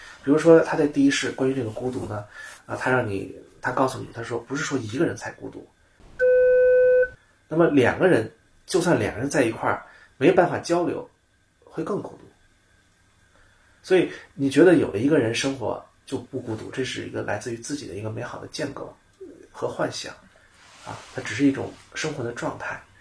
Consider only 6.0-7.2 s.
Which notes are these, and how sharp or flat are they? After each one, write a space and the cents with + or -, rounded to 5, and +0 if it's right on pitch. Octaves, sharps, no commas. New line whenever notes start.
B4 +35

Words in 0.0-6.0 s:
比如说他在第一世关于这个孤独呢，啊，他让你，他告诉你，他说不是说一个人才孤独，